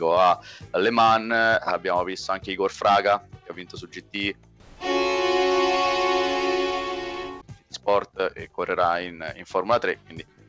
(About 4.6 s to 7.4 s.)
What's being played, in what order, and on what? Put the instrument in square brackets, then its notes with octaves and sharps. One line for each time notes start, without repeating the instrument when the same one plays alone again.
[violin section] C#4 F4 F#4 A4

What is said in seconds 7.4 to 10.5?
Sport e correrà in, in Formula 3 quindi